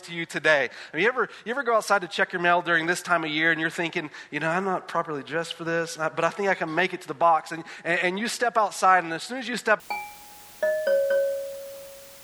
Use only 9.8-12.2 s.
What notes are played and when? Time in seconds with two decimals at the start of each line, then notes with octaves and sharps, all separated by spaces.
9.90 G#5
10.63 D#5
10.87 C#5
11.10 C#5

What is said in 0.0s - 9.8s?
to you today. I you ever, you ever go outside to check your mail during this time of year and you're thinking, you know, I'm not properly dressed for this, but I think I can make it to the box. And, and, and you step outside, and as soon as you step